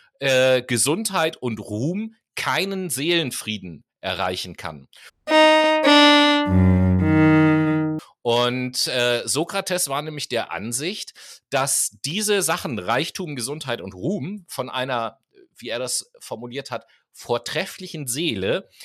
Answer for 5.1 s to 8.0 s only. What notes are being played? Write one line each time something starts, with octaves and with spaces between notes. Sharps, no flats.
D#4
D4
F#2
D#3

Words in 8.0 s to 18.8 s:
Und äh, Sokrates war nämlich der Ansicht, dass diese Sachen Reichtum, Gesundheit und Ruhm von einer, wie er das formuliert hat, vortrefflichen Seele